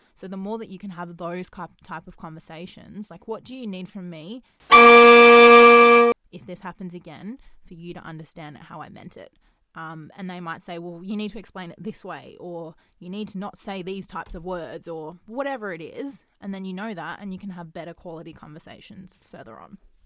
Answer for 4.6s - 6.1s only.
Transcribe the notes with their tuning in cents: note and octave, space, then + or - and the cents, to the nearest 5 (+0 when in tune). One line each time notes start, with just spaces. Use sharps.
A#3 +30 D6 +0